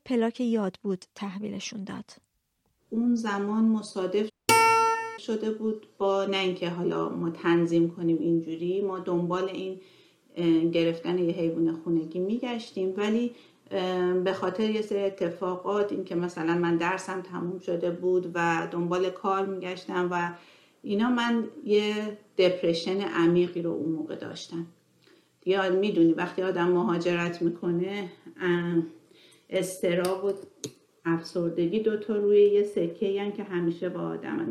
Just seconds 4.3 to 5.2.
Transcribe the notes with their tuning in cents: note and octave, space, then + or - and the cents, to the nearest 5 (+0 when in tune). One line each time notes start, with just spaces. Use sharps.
A4 +45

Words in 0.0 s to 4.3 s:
پلاک یاد بود تحویلشون داد. اون زمان مصادف